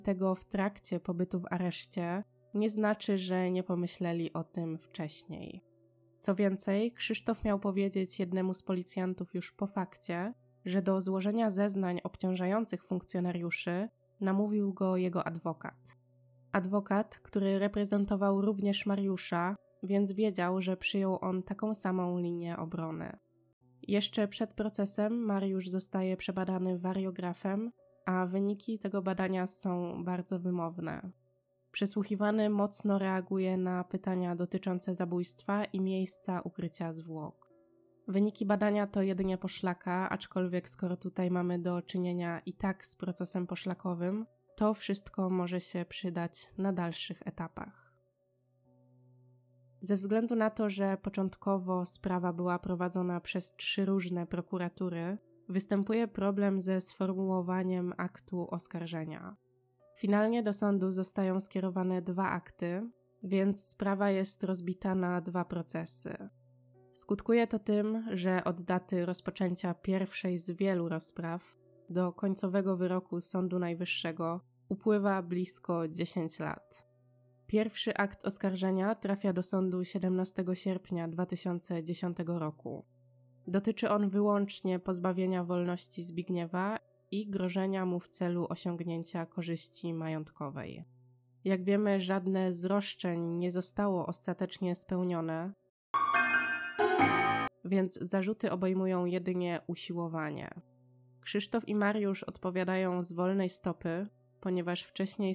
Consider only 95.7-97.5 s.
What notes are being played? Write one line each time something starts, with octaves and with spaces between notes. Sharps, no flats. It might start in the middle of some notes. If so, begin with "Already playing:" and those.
C#6 D6
F5 G6 A6 D#7
F6 G6
F4 F#4 G#4
A1 G5 C#7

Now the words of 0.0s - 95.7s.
tego w trakcie pobytu w areszcie, nie znaczy, że nie pomyśleli o tym wcześniej. Co więcej, Krzysztof miał powiedzieć jednemu z policjantów już po fakcie, że do złożenia zeznań obciążających funkcjonariuszy namówił go jego adwokat. Adwokat, który reprezentował również Mariusza, więc wiedział, że przyjął on taką samą linię obrony. Jeszcze przed procesem Mariusz zostaje przebadany wariografem, a wyniki tego badania są bardzo wymowne. Przesłuchiwany mocno reaguje na pytania dotyczące zabójstwa i miejsca ukrycia zwłok. Wyniki badania to jedynie poszlaka, aczkolwiek skoro tutaj mamy do czynienia i tak z procesem poszlakowym, to wszystko może się przydać na dalszych etapach. Ze względu na to, że początkowo sprawa była prowadzona przez trzy różne prokuratury, występuje problem ze sformułowaniem aktu oskarżenia. Finalnie do sądu zostają skierowane dwa akty, więc sprawa jest rozbita na dwa procesy. Skutkuje to tym, że od daty rozpoczęcia pierwszej z wielu rozpraw do końcowego wyroku Sądu Najwyższego upływa blisko 10 lat. Pierwszy akt oskarżenia trafia do sądu 17 sierpnia 2010 roku. Dotyczy on wyłącznie pozbawienia wolności Zbigniewa i grożenia mu w celu osiągnięcia korzyści majątkowej. Jak wiemy, żadne z roszczeń nie zostało ostatecznie spełnione,